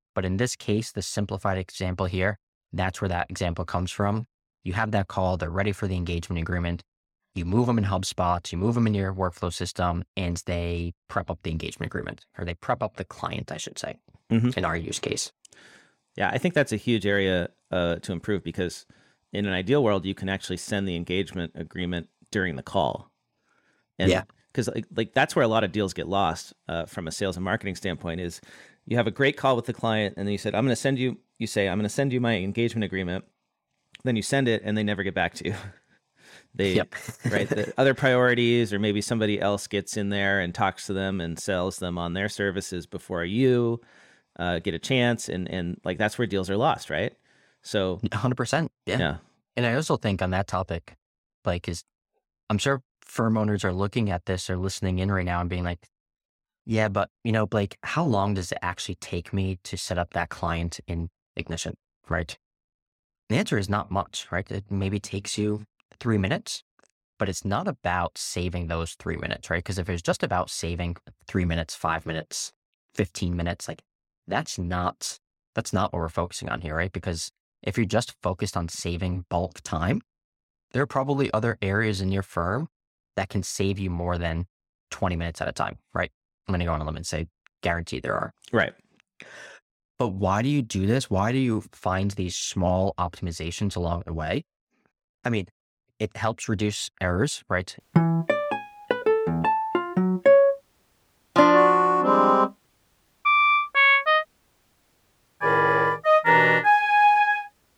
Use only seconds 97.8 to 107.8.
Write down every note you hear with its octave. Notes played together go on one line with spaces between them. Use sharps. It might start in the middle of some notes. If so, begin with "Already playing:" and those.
E3
D5
G#5
B4
A4
E2
A5
F4
F#3
C#5
F3 D4
F#4
G3 G#3 C4
D6
C#5
D#5
C#2 A2 D#3 D5 G#5 B5
D#5
D#2 B2 E3 D4 A#5
G#5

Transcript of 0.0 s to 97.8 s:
But in this case, the simplified example here, that's where that example comes from. You have that call, they're ready for the engagement agreement. You move them in HubSpot, you move them in your workflow system, and they prep up the engagement agreement, or they prep up the client, I should say, Mhm. in our use case. Yeah, I think that's a huge area uh, to improve because in an ideal world, you can actually send the engagement agreement during the call. And Yeah. Because like, like that's where a lot of deals get lost uh, from a sales and marketing standpoint is you have a great call with the client and then you said, I'm going to send you, you say, I'm going to send you my engagement agreement. Then you send it and they never get back to you. they, Yep. right. The other priorities, or maybe somebody else gets in there and talks to them and sells them on their services before you uh, get a chance. And, and like that's where deals are lost, right? So, 100%. Yeah. yeah. And I also think on that topic, like, is I'm sure firm owners are looking at this or listening in right now and being like, yeah, but you know, Blake, how long does it actually take me to set up that client in Ignition? Right. The answer is not much, right? It maybe takes you three minutes, but it's not about saving those three minutes, right? Because if it's just about saving three minutes, five minutes, 15 minutes, like that's not, that's not what we're focusing on here, right? Because if you're just focused on saving bulk time, there are probably other areas in your firm that can save you more than 20 minutes at a time, right? I'm going to go on a limb and say guaranteed there are. Right. But why do you do this? Why do you find these small optimizations along the way? I mean, it helps reduce errors, right?